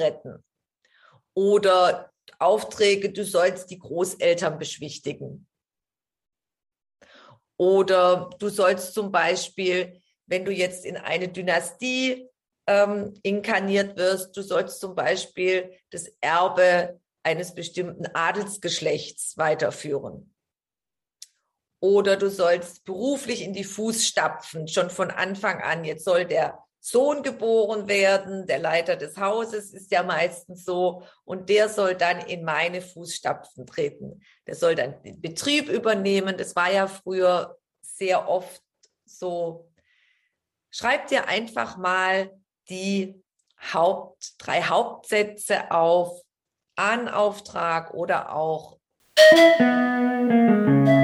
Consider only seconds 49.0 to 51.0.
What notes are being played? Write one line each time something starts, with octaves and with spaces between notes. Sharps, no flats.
D#5
E4 E5
B3
A#3
G#3
C#3
E5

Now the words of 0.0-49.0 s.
retten. Oder Aufträge, du sollst die Großeltern beschwichtigen. Oder du sollst zum Beispiel, wenn du jetzt in eine Dynastie ähm, inkarniert wirst, du sollst zum Beispiel das Erbe eines bestimmten Adelsgeschlechts weiterführen. Oder du sollst beruflich in die Fußstapfen, schon von Anfang an. Jetzt soll der Sohn geboren werden, der Leiter des Hauses ist ja meistens so, und der soll dann in meine Fußstapfen treten. Der soll dann den Betrieb übernehmen. Das war ja früher sehr oft so. Schreib dir einfach mal die Haupt, drei Hauptsätze auf, Ahnenauftrag oder auch